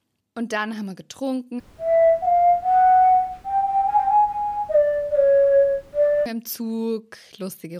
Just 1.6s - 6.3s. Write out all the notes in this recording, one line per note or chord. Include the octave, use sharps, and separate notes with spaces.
E5
F#5
F5
F#5
G5
G5
G#5
G5
G#5
G#5
D#5
D5
D5
C#5
D5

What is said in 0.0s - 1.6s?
Und dann haben wir getrunken